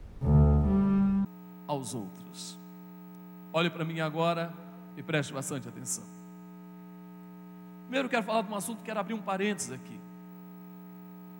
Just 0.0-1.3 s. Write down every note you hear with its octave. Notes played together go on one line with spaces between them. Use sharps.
D2
G3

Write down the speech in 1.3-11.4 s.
aos outros. Olhe para mim agora e preste bastante atenção. Primeiro quero falar de um assunto, quero abrir um parênteses aqui.